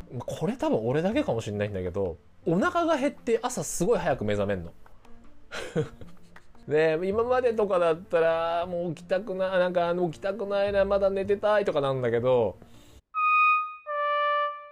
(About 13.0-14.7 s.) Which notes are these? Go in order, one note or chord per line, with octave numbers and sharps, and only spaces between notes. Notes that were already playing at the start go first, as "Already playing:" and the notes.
D#6
D5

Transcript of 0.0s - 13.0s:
これ多分俺だけかもしんないんだけど、お腹が減って朝すごい早く目覚めんの。で、 今までとかだったら、もう起きたくない、なんか起きたくないな、まだ寝てたいとかなんだけど、